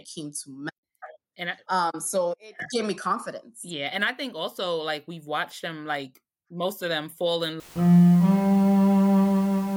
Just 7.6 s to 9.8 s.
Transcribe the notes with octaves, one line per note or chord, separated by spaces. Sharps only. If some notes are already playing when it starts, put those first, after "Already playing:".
F3
G3